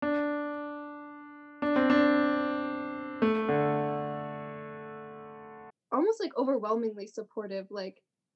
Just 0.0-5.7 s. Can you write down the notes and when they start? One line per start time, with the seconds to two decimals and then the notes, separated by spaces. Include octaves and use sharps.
0.02 D4
1.62 D4
1.76 C4
1.90 D4
3.22 A3
3.49 D3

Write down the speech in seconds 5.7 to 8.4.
almost like overwhelmingly supportive. Like